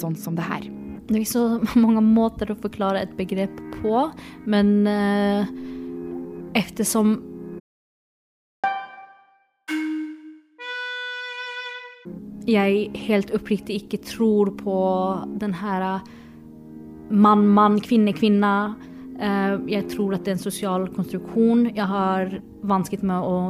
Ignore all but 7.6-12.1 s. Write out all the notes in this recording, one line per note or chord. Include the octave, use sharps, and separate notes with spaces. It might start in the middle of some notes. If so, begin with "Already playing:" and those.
G5
D#4
B4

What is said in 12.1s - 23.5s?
jeg helt oppriktig ikke tror på den her mann, mann, kvinne, kvinne. Jeg tror at det er en sosial konstruksjon. Jeg har vanskligt med å